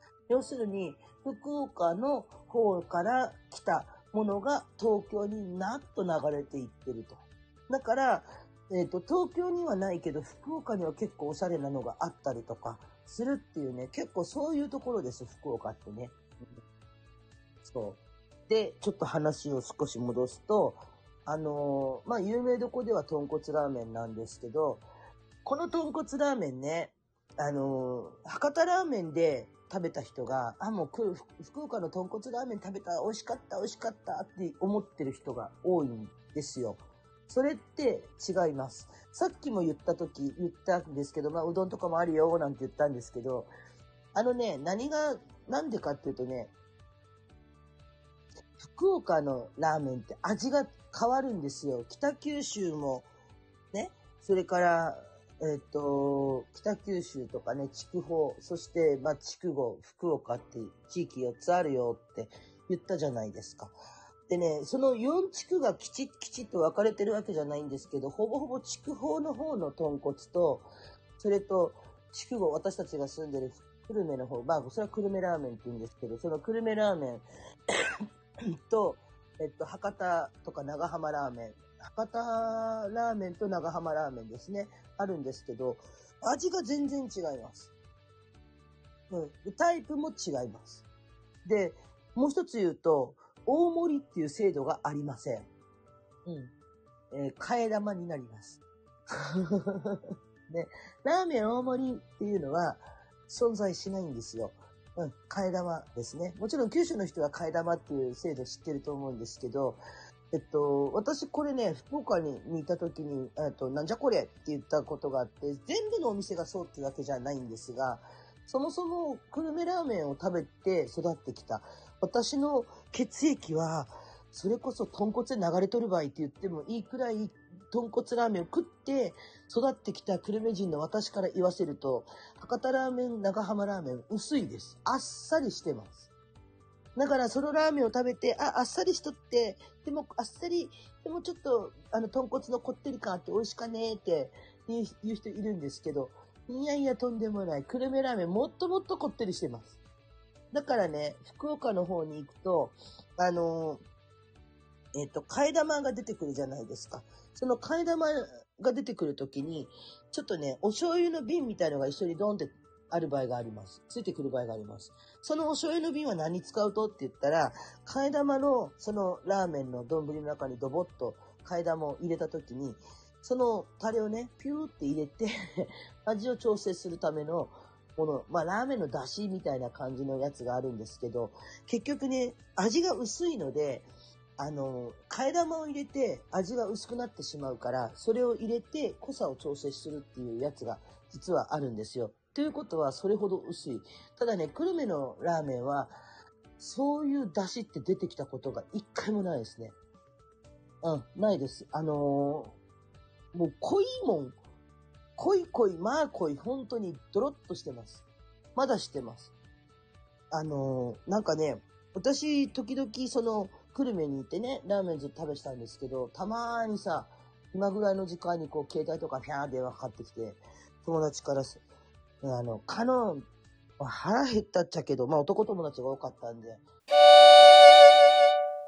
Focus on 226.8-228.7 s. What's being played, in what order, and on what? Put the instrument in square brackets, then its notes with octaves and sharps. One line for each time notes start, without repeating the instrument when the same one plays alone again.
[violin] D5 F#5